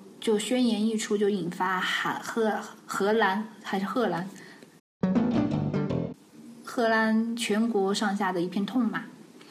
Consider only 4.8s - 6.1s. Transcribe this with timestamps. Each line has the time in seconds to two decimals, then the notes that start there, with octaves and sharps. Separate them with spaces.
5.03 F#3
5.15 A1 A3 B3
5.33 B1 A2 D#3 D4
5.51 G1 D2
5.74 D3 G3
5.90 E1